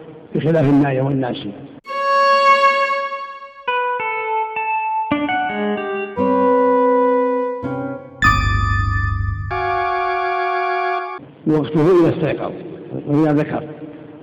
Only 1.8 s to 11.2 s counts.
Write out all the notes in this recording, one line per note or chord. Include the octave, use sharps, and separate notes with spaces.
C#5 C#6
B4
A4
A5
D4
F#5
G#3
G4
G3 C4 B4 C#5
C3 C#4 G4
D1 G1 D6 D#6 A6
F#4 F5 G#5 C#6 D6